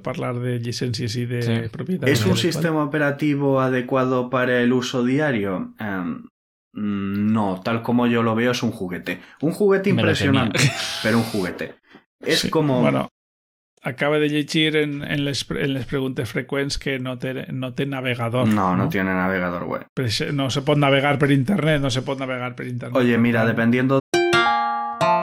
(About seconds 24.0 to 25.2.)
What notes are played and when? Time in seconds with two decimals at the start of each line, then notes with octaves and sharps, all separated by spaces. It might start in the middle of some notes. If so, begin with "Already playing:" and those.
24.14 F4 G5
24.33 A#3 F5
24.46 G#5
25.01 F3 E5 A5